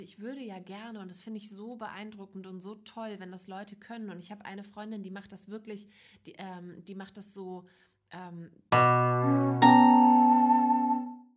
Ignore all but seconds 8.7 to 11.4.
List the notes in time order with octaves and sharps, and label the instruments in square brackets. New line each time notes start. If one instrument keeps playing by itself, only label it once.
[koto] B2 [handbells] D6
[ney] C#4
[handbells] B3 C#4 G5 [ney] A5 [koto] A#5